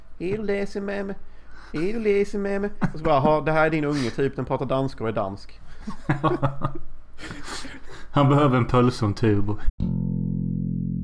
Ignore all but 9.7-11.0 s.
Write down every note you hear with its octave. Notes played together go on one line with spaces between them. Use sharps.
F1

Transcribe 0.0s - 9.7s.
Hej då läser mamma. Hej då läser mamma. Och så bara, "Ha, det här är din unge typ. Den pratar danska och är dansk. han behöver en pölse och turbo.